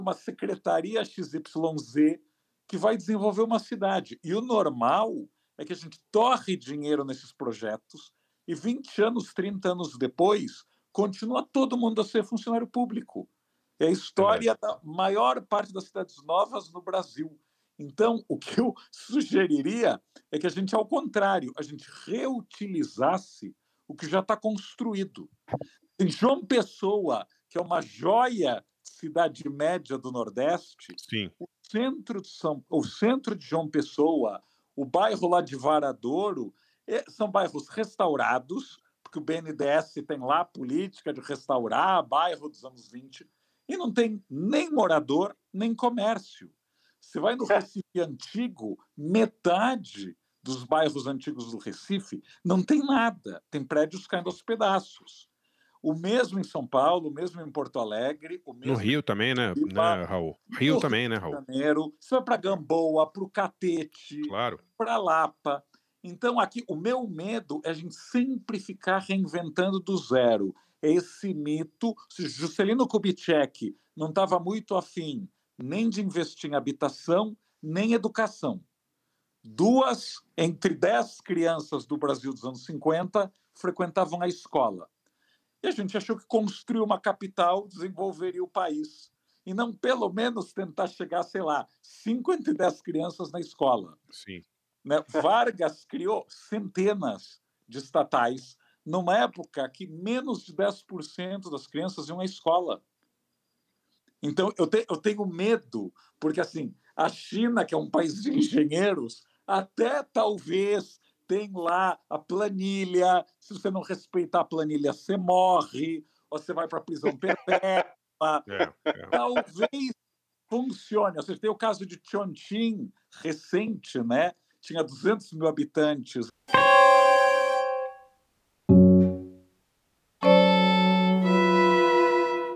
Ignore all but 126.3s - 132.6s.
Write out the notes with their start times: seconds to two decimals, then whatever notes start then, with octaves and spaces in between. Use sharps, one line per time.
126.54 C5 C#5 G5
128.69 F#2
130.23 F#3 C#4 A4 C5 D5
131.24 F4 B4 E5